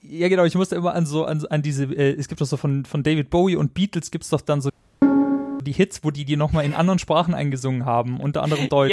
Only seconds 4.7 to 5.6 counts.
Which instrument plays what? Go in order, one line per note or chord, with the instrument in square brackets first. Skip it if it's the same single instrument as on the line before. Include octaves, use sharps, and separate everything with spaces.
[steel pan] C#4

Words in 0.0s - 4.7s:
Ja, genau. Ich musste immer an so an, an diese. Äh, es gibt doch so von von David Bowie und Beatles gibt's doch dann so